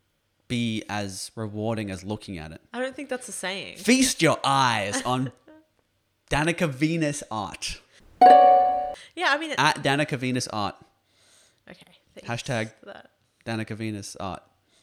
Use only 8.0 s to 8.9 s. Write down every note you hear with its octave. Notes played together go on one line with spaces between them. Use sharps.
C#5 D5 F#5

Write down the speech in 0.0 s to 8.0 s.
be as rewarding as looking at it. I don't think that's a saying. Feast your eyes on Danica Venus art